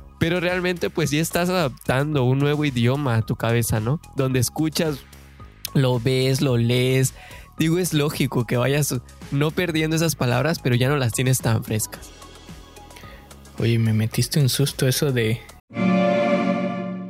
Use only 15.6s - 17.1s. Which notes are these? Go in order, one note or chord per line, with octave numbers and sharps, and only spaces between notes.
A#2 C#3 F#3 A3 F4 D5